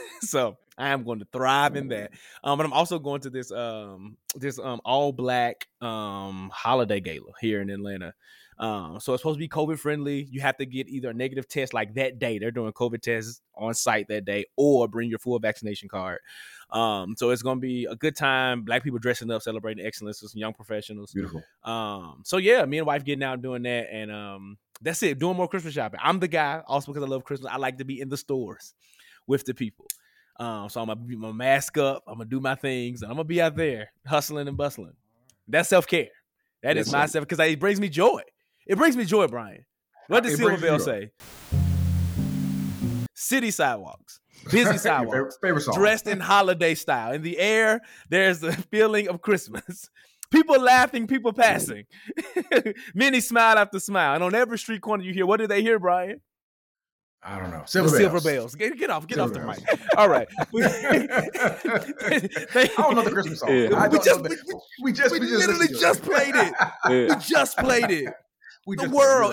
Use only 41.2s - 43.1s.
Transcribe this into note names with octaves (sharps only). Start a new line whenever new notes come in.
F2 C#3 F3
G2 D3 G3 C4
A#2 F#3 B3